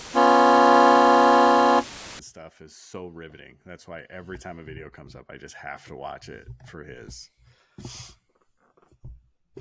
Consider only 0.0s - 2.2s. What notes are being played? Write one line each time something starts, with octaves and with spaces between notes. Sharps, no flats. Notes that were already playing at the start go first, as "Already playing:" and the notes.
B3 C#4 F4